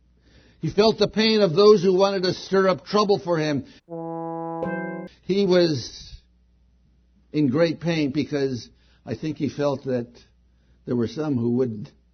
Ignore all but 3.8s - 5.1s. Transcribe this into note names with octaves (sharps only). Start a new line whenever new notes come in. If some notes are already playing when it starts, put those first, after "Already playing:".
E3
F#3 C5